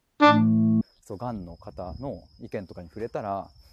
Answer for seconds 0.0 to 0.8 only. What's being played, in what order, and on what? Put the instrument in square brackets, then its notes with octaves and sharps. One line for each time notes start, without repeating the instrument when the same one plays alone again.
[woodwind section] A2 E3 A3 [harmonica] D4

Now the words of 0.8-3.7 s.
そうがんの方の意見とかに触れたら